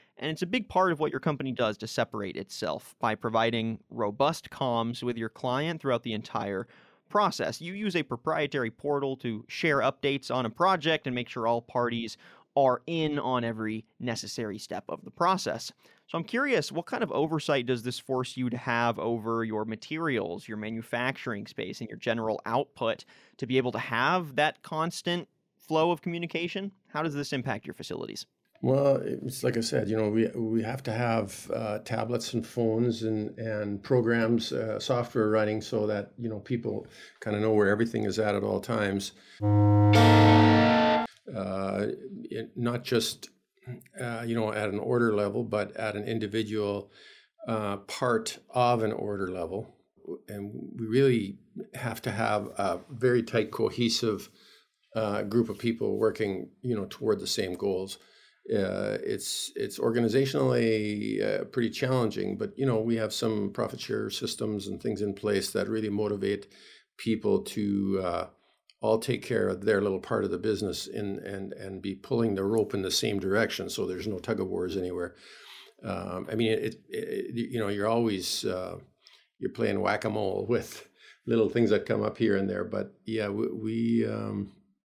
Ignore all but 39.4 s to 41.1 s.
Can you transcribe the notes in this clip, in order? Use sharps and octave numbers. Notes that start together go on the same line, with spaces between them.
G#2
A#3 D#4 A4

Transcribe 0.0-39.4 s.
and it's a big part of what your company does to separate itself by providing robust comms with your client throughout the entire process. You use a proprietary portal to share updates on a project and make sure all parties are in on every necessary step of the process. So I'm curious, what kind of oversight does this force you to have over your materials, your manufacturing space, and your general output to be able to have that constant flow of communication? How does this impact your facilities? Well, it's like I said, you know, we we have to have uh, tablets and phones and and programs, uh, software running so that you know people kind of know where everything is at at all times,